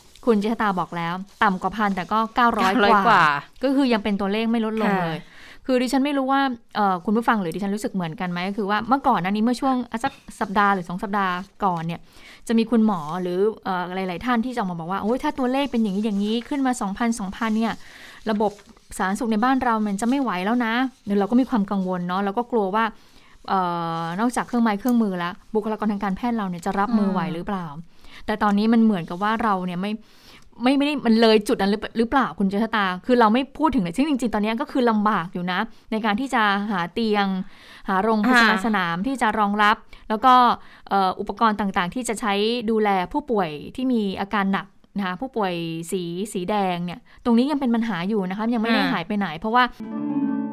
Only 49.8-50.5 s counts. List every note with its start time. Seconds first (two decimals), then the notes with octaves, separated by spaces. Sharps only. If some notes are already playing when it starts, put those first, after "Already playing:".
Already playing: A3 E4
49.91 D4
49.97 D3
50.09 C#4
50.22 A3
50.28 D4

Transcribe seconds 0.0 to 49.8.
คุณเจษตาบอกแล้ว ต่ำกว่าพันแต่ก็ 900 กว่ากว่า ก็คือยังเป็นตัวเลขไม่ลดลงค่ะเลยคือดิฉันไม่รู้ว่าคุณผู้ฟังหรือดิฉันรู้สึกเหมือนกันไหมก็คือว่าเมื่อก่อนนั้นนี้เมื่อช่วงสักสัปดาห์หรือสองสัปดาห์ก่อนเนี่ย จะมีคุณหมอหรืออหลาย ๆ ท่านที่จะออกมาบอกว่าโอ้ยถ้าตัวเลขเป็นอย่างนี้อย่างนี้ขึ้นมา 2,000 2,000เนี่ย ระบบสาธารณสุขในบ้านเรามันจะไม่ไหวแล้วนะเดี๋ยวเราก็มีความกังวลเนาะแล้วก็กลัวว่าออนอกจากเครื่องไม้เครื่องมือแล้วบุคลากรทางการแพทย์เราเนี่ยจะรับมือไหวหรือเปล่าแต่ตอนนี้มันเหมือนกับว่าเราเนี่ยไม่ไม่ไม่ได้มันเลยจุดนั้นหรือหรือเปล่าคุณเจษตา คือเราไม่พูดถึงเลยซึ่งจริง ๆ ตอนนี้ก็คือลำบากอยู่นะในการที่จะหาเตียงหาโรงพยาบาลอ่าสนามที่จะรองรับแล้วก็เอ่ออุปกรณ์ต่างๆ ที่จะใช้ดูแลผู้ป่วยที่มีอาการหนักนะคะผู้ป่วยสีสีแดงเนี่ย ตรงนี้ยังเป็นปัญหาอยู่นะคะยังไม่ได้อ่าหายไปไหน เพราะว่า